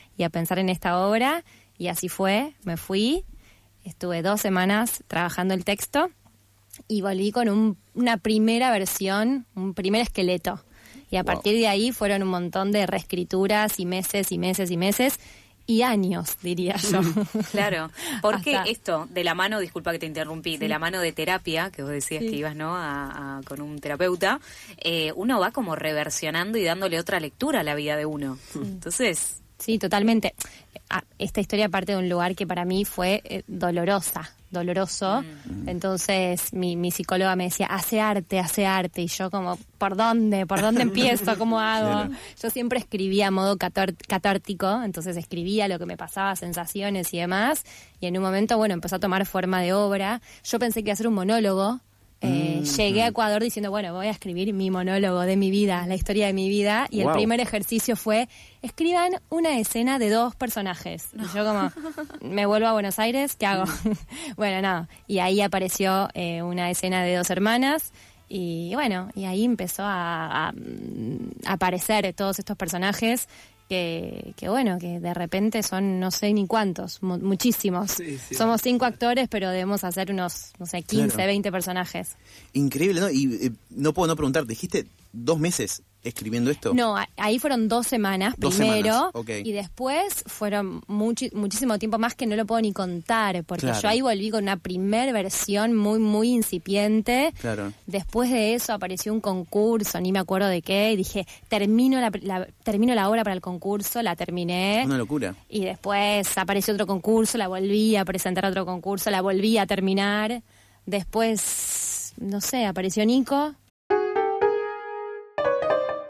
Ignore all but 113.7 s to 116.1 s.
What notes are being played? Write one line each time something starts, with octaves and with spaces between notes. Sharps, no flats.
F#4 G#4
G4 A4
G#4 A#4
D5
B4 C#5
D#5
C5 D5
D5